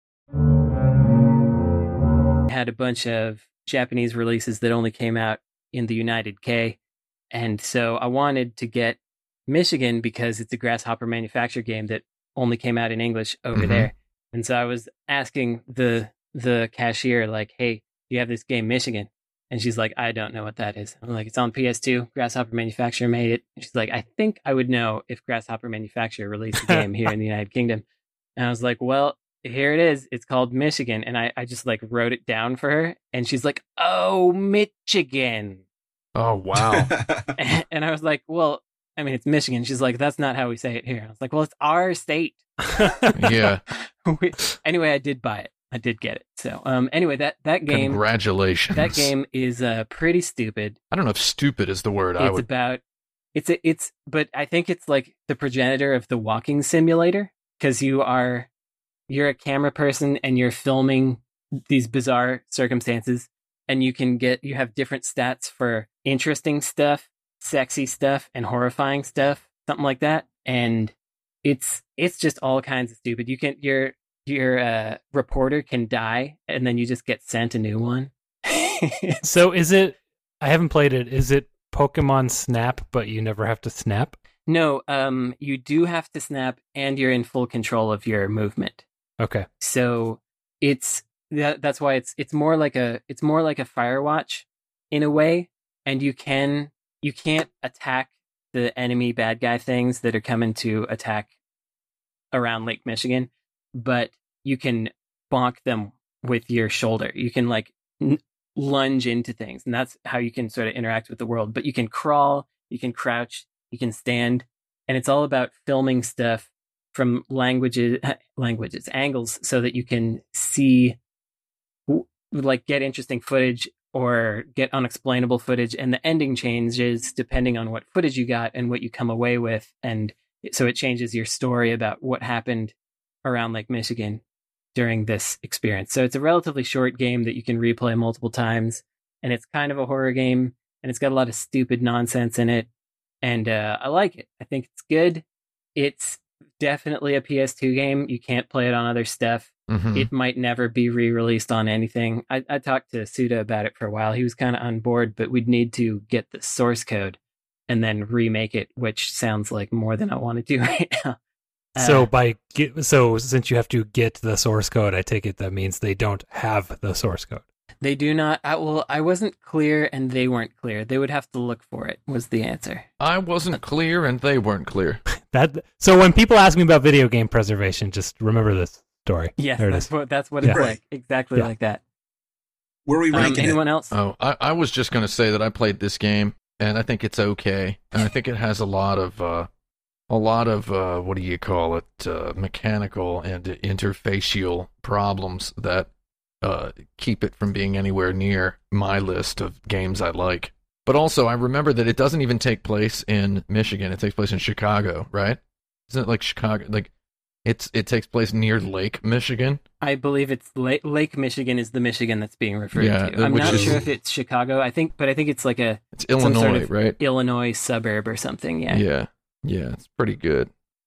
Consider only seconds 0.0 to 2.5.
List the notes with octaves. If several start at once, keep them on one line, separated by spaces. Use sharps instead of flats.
D#2 D3
C#2 C3
A#2 C#3
F2
D#2 C#3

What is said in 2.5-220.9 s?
had a bunch of Japanese releases that only came out in the United K, and so I wanted to get Michigan because it's a Grasshopper manufacturer game that only came out in English over Mhm. there. And so I was asking the the cashier like, "Hey, you have this game Michigan?" And she's like, I don't know what that is. I'm like, it's on PS2. Grasshopper Manufacturer made it. And she's like, I think I would know if Grasshopper Manufacturer released a game here in the United Kingdom. And I was like, well, here it is. It's called Michigan. And I, I just like wrote it down for her. And she's like, oh, Michigan. Oh wow. And I was like, well, I mean, it's Michigan. She's like, that's not how we say it here. I was like, well, it's our state. yeah. Anyway, I did buy it. I did get it. So, um, anyway, that, that game, Congratulations. that game is, uh, pretty stupid. I don't know if stupid is the word I it's would about it's a, it's but i think it's like the progenitor of the walking simulator because you are you're a camera person and you're filming these bizarre circumstances and you can get you have different stats for interesting stuff sexy stuff and horrifying stuff something like that and it's it's just all kinds of stupid you can your your uh, reporter can die and then you just get sent a new one so is it I haven't played it. Is it Pokemon Snap, but you never have to snap? No, um, you do have to snap, and you're in full control of your movement. Okay. So it's that, that's why it's it's more like a it's more like a Firewatch in a way, and you can you can't attack the enemy bad guy things that are coming to attack around Lake Michigan, but you can bonk them with your shoulder. You can like n- lunge into things, and that's how you can sort of interact with the world. But you can crawl, you can crouch, you can stand, and it's all about filming stuff from languages, languages, angles, so that you can see, like, get interesting footage or get unexplainable footage, and the ending changes depending on what footage you got and what you come away with, and so it changes your story about what happened around Lake Michigan during this experience. So it's a relatively short game that you can replay multiple times, and it's kind of a horror game, and it's got a lot of stupid nonsense in it, and uh, I like it. I think it's good. It's definitely a PS2 game. You can't play it on other stuff. Mhm. It might never be re-released on anything. I, I talked to Suda about it for a while. He was kind of on board, but we'd need to get the source code and then remake it, which sounds like more than I want to do right now. So Uh, by get, so since you have to get the source code, I take it that means they don't have the source code. They do not. I, well, I wasn't clear, and they weren't clear. They would have to look for it. Was the answer? I wasn't clear, and they weren't clear. That so when people ask me about video game preservation, just remember this story. Yes, there it that's is. what that's what it's Yeah. like. Exactly Yeah. like that. Were are we Um, ranking it? anyone else? Oh, I, I was just going to say that I played this game, and I think it's okay, and I think it has a lot of, uh, a lot of, uh, what do you call it, uh, mechanical and interfacial problems that uh, keep it from being anywhere near my list of games I like. But also, I remember that it doesn't even take place in Michigan; it takes place in Chicago, right? Isn't it like Chicago? Like, it's it takes place near Lake Michigan. I believe it's Lake, Lake Michigan is the Michigan that's being referred Yeah, to. I'm not is- sure if it's Chicago. I think, but I think it's like a It's Illinois, sort of- right? Illinois suburb or something. Yeah. yeah, yeah, it's pretty good.